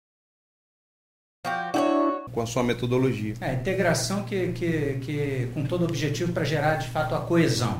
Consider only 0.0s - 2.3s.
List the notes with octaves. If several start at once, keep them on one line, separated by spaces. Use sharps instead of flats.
F3 F#4 G4
D4 E4 F#4 G4 C#5